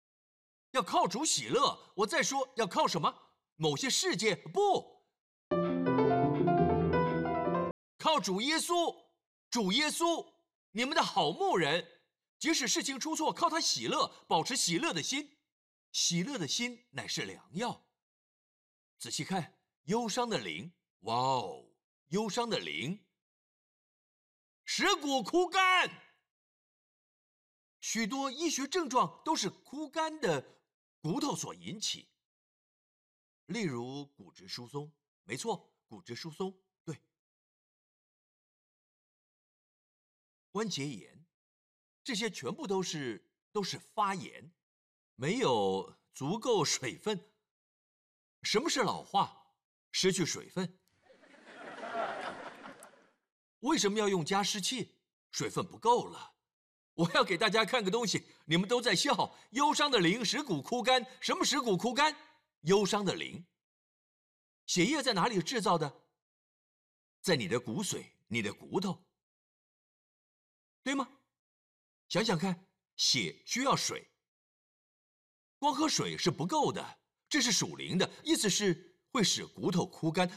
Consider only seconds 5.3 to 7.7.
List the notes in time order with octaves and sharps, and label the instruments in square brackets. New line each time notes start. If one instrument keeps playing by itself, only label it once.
[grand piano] F3 [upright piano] D5
[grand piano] C4
[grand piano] C3 [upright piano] B4
[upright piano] A4
[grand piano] C3
[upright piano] F4
[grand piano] D3
F3
[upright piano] F4
[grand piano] E2 [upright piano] G4
[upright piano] A4
[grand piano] E2
[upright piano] G4
[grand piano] B3 [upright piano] B4
[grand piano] E4
[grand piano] G4 [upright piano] F5
[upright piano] E5
[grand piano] F3 [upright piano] D5
[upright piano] C5